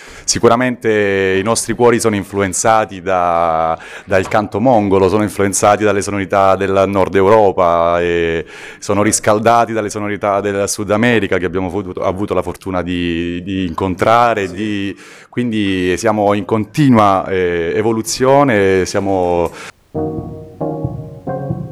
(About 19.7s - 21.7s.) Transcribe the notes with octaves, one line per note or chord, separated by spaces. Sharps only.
F#2 D#3 A#3 D#4 F#4
D#3 F#3 C#4 F4
C#3 F#3 C4 F#4 C5